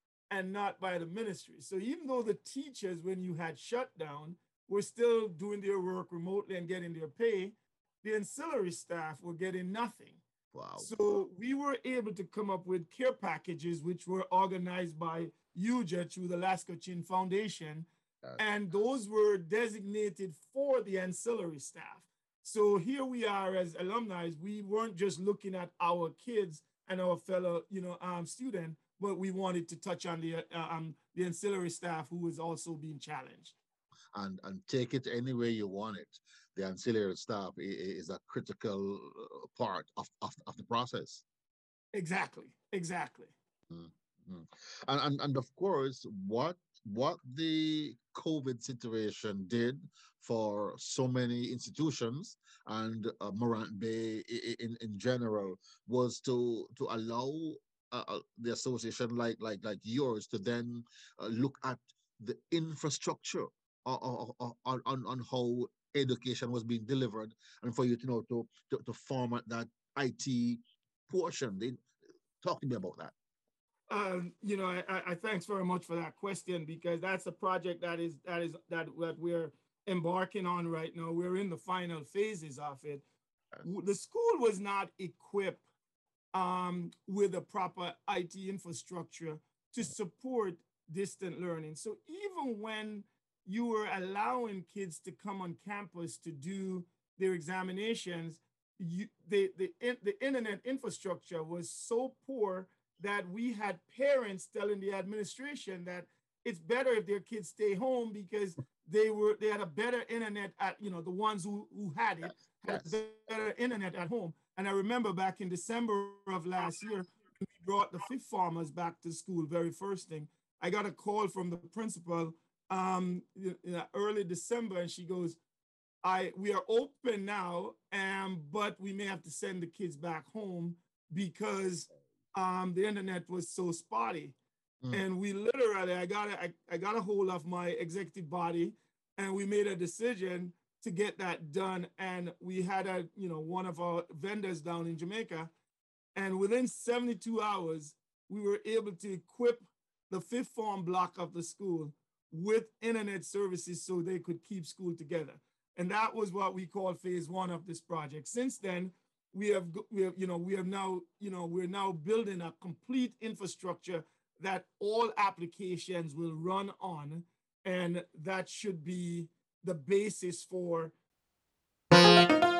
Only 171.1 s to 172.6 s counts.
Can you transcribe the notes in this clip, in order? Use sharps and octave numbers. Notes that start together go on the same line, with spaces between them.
F3 B4
G#4
F4
D#4
F4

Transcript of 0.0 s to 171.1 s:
and not by the ministry. So even though the teachers, when you had shutdown, were still doing their work remotely and getting their pay, the ancillary staff were getting nothing. Wow. So we were able to come up with care packages, which were organized by UJA through the Lasco Chin Foundation. and those were designated for the ancillary staff. So here we are as alumni, we weren't just looking at our kids and our fellow, you know, um, student, but we wanted to touch on the, uh, um, the ancillary staff who is also being challenged. And, and take it any way you want it. The ancillary staff is a critical uh, part of, of, of the process. Exactly, exactly. Mm-hmm. And, and, and of course, what what the COVID situation did for so many institutions and uh, Morant Bay in, in general was to to allow uh, uh, the association like like like yours to then uh, look at the infrastructure on, on, on how education was being delivered and for you to know to, to, to format that IT portion. Talk to me about that. Um, you know, I, I, thanks very much for that question because that's a project that is that is that that we're embarking on right now. We're in the final phases of it. The school was not equipped um, with a proper IT infrastructure to support distant learning. So even when you were allowing kids to come on campus to do their examinations, you, the, the, the internet infrastructure was so poor that we had parents telling the administration that it's better if their kids stay home because they were they had a better internet at you know the ones who, who had it had yes. better internet at home and i remember back in december of last year we brought the fifth farmers back to school very first thing i got a call from the principal um in early december and she goes i we are open now um but we may have to send the kids back home because um, the internet was so spotty. Mm. And we literally, I got a, I, I got a hold of my executive body and we made a decision to get that done. And we had a, you know, one of our vendors down in Jamaica. And within 72 hours, we were able to equip the fifth form block of the school with internet services so they could keep school together. And that was what we call phase one of this project. Since then, we have, we have, you know, we have now, you know, we're now building a complete infrastructure that all applications will run on, and that should be the basis for